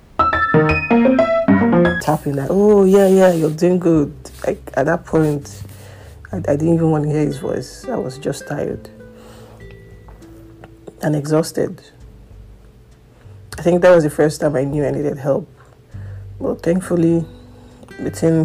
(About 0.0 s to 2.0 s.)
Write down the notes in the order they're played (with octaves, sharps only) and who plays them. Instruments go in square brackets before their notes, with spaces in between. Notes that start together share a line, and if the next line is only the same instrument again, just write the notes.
[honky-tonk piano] E6
A6
D#3
D#7
A#3
C4
E5
G2
A#3
F3
G#6